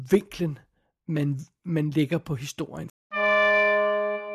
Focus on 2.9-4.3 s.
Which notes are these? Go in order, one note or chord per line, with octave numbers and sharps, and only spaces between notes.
G#3 D5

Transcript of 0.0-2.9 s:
vinklen, man, man lægger på historien.